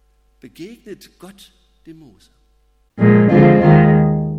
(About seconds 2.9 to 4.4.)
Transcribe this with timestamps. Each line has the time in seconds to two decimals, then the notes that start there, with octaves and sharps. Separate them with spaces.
2.99 A#2 F3 G#3
3.30 D3 F3 G#3 C4 F4
3.61 D#2 D#3 G#3 F4